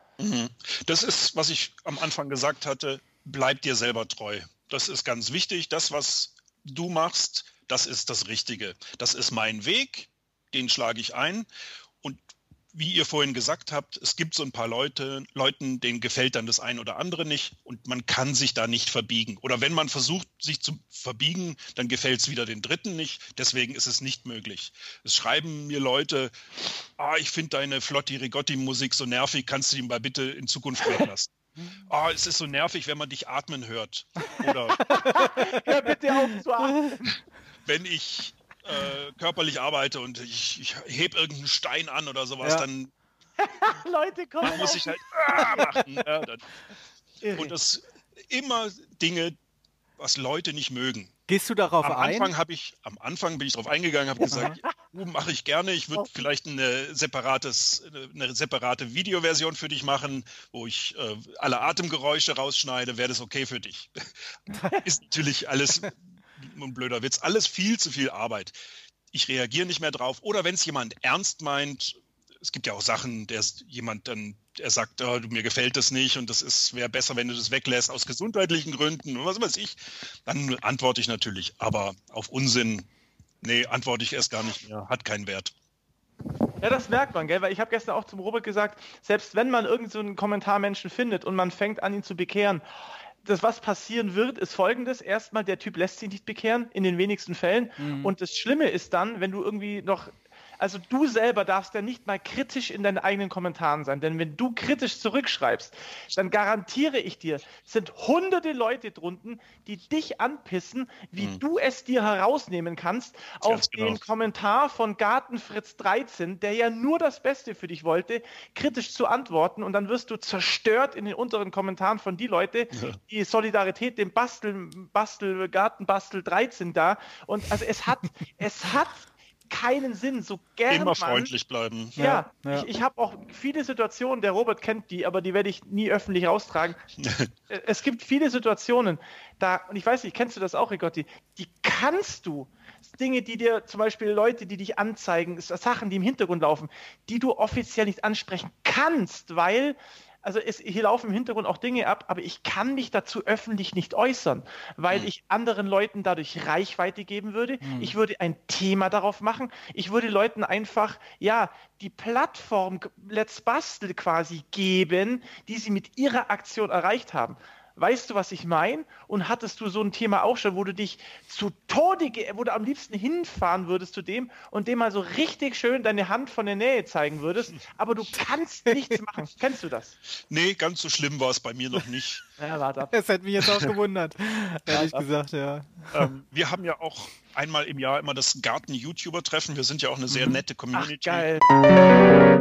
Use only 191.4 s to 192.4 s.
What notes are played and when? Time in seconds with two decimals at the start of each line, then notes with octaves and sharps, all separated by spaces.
191.41 B5
191.50 C#3 A#5
191.64 D5
191.69 F#3
191.77 C#5
191.89 B3 B4
192.00 G4
192.10 C#3 A#4
192.20 A#4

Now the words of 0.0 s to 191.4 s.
Mhm. Das ist, was ich am Anfang gesagt hatte, bleib dir selber treu. Das ist ganz wichtig. Das, was du machst, das ist das Richtige. Das ist mein Weg, den schlage ich ein. Und wie ihr vorhin gesagt habt, es gibt so ein paar Leute, Leuten, denen gefällt dann das ein oder andere nicht und man kann sich da nicht verbiegen. Oder wenn man versucht, sich zu verbiegen, dann gefällt es wieder den Dritten nicht. Deswegen ist es nicht möglich. Es schreiben mir Leute, ah, ich finde deine Flotti Rigotti Musik so nervig, kannst du die mal bitte in Zukunft weglassen? Oh, es ist so nervig, wenn man dich atmen hört. Oder Hör bitte auf zu atmen. Wenn ich äh, körperlich arbeite und ich, ich heb irgendeinen Stein an oder sowas, ja. dann Leute kommen dann muss ich halt ah, machen. Ja, dann. Und das immer Dinge, was Leute nicht mögen. Gehst du darauf am ein? Anfang habe ich, am Anfang bin ich darauf eingegangen, habe gesagt, uh, mache ich gerne. Ich würde vielleicht eine separates, eine separate Videoversion für dich machen, wo ich äh, alle Atemgeräusche rausschneide. Wäre das okay für dich? Ist natürlich alles ein blöder Witz. Alles viel zu viel Arbeit. Ich reagiere nicht mehr drauf. Oder wenn es jemand ernst meint, es gibt ja auch Sachen, der jemand dann, er sagt, oh, mir gefällt das nicht und das ist wäre besser, wenn du das weglässt aus gesundheitlichen Gründen und was weiß ich, dann antworte ich natürlich. Aber auf Unsinn Nee, antworte ich erst gar nicht mehr. Hat keinen Wert. Ja, das merkt man, gell? Weil ich habe gestern auch zum Robert gesagt, selbst wenn man irgendeinen so Kommentarmenschen findet und man fängt an, ihn zu bekehren, das, was passieren wird, ist folgendes. Erstmal, der Typ lässt sich nicht bekehren, in den wenigsten Fällen. Mhm. Und das Schlimme ist dann, wenn du irgendwie noch also du selber darfst ja nicht mal kritisch in deinen eigenen Kommentaren sein, denn wenn du kritisch zurückschreibst, dann garantiere ich dir, sind hunderte Leute drunten, die dich anpissen, wie mhm. du es dir herausnehmen kannst, auf genau. den Kommentar von Gartenfritz 13, der ja nur das Beste für dich wollte, kritisch zu antworten und dann wirst du zerstört in den unteren Kommentaren von die Leute, ja. die Solidarität dem Bastel, Bastel, Gartenbastel 13 da und also es hat, es hat keinen Sinn. So gerne. Immer freundlich bleiben. Ja, ja. ich, ich habe auch viele Situationen, der Robert kennt die, aber die werde ich nie öffentlich raustragen. es gibt viele Situationen, da, und ich weiß nicht, kennst du das auch, Rigotti? Die kannst du. Dinge, die dir zum Beispiel Leute, die dich anzeigen, Sachen, die im Hintergrund laufen, die du offiziell nicht ansprechen kannst, weil also es, hier laufen im Hintergrund auch Dinge ab, aber ich kann mich dazu öffentlich nicht äußern, weil mhm. ich anderen Leuten dadurch Reichweite geben würde. Mhm. Ich würde ein Thema darauf machen. Ich würde Leuten einfach, ja, die Plattform Let's Bastel quasi geben, die sie mit ihrer Aktion erreicht haben. Weißt du, was ich meine? Und hattest du so ein Thema auch schon, wo du dich zu Tode, wo du am liebsten hinfahren würdest zu dem und dem mal so richtig schön deine Hand von der Nähe zeigen würdest, aber du kannst nichts machen. Kennst du das? Nee, ganz so schlimm war es bei mir noch nicht. ja, warte ab. Das hätte mich jetzt auch gewundert, ehrlich gesagt, ja. Ähm, wir haben ja auch einmal im Jahr immer das Garten-YouTuber-Treffen. Wir sind ja auch eine sehr mhm. nette Community. Ach, geil.